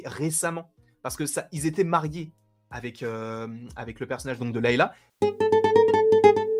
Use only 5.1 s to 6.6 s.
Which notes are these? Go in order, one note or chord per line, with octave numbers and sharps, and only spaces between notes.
G#4
A4
A4
A4
A#4
A#4
A4
A4
G#4
A4